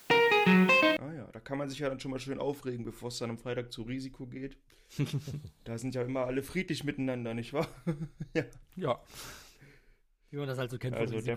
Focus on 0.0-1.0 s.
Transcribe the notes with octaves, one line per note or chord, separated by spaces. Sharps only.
A#4
G#4
F#3
C5
D#4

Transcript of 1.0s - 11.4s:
Ah ja, da kann man sich ja dann schon mal schön aufregen, bevor es dann am Freitag zu Risiko geht. da sind ja immer alle friedlich miteinander, nicht wahr? ja. Ja. Wie man das halt so kennt. von Also der.